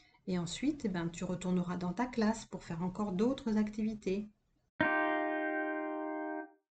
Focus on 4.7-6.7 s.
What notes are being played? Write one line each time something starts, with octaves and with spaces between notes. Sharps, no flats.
D#4 F4 G4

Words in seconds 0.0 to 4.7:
Et ensuite, eh ben, tu retourneras dans ta classe pour faire encore d'autres activités.